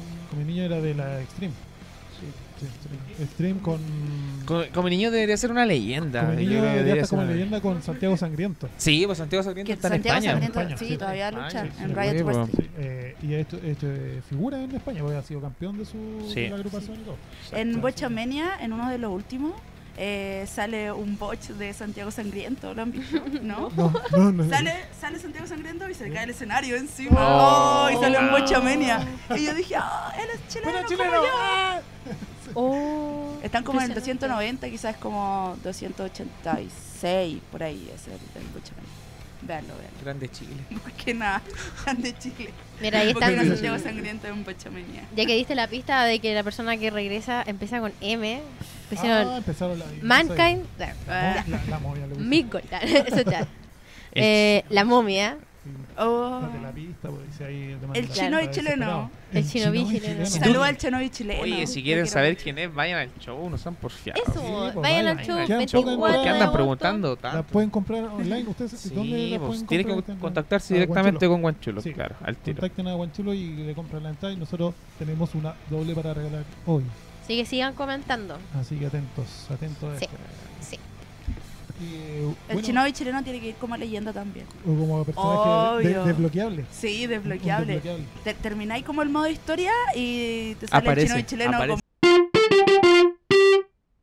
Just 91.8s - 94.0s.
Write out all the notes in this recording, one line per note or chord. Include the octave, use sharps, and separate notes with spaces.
F4
A4
G4
G4
F4
G4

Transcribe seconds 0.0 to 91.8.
Come Niño era de la Extreme. Extreme. Extreme con. Come, Come niños debería ser una leyenda. Come yo Niño ya debería está como ser una- leyenda con Santiago Sangriento. Sí, pues Santiago Sarmiento Que está en Santiago España. Sangriento, España, sí, sí, todavía lucha sí, en sí, Riot Wrestling. Sí, eh, y ha hecho, hecho eh, figura en España, porque ha sido campeón de su Sí. de la agrupación y todo. En. Bochamania, en uno de los últimos, eh, sale un botch de Santiago Sangriento, ¿lo han visto? ¿No? No, no, no. Sale, sale Santiago Sangriento y se le cae el escenario encima. Oh, Oh, y sale en wow. Bochamania. Y yo dije, ah, él es chileno. Bueno, como chileno. yo". ¡ah! Oh, Están como en el impresionante. 290, quizás como 286, por ahí es el, el. Véanlo, véanlo. Grande Chile. Porque nada, están de Chile. Mira, ahí Porque están. no Santiago Sangriento en Bochamania. Ya que diste la pista de que la persona que regresa empieza con M, Ah, empezaron la. Mankind, La, Ah. la, la momia ya. Eh, la momia, Sí. Oh. La pista, dice ahí El chino y chileno. El chinobi y chileno. Saluda al Chenovi chileno. Oye, si quieren saber quién es, vayan al show, no sean porfiados. eso, Sí, pues, vayan al vayan. show Quedan 24 pocas ¿Por qué andan preguntando La tanto? pueden comprar online. Ustedes, Sí, ¿dónde la pues, tienen que Están- contactarse directamente Guanchulo. con Guanchulo, Sí. claro, al tiro. Contacten a Guanchulo y le compran la entrada y nosotros tenemos una doble para regalar hoy. Así que sigan comentando. Así que atentos, atentos a Sí. Sí. Y, eh, El bueno, Chinobi chileno tiene que ir como leyenda también. o como personaje de- de- Obvio. desbloqueable. Sí, desbloqueable. desbloqueable. Te- termináis como el modo historia y te sale Aparece, el chino chileno aparece.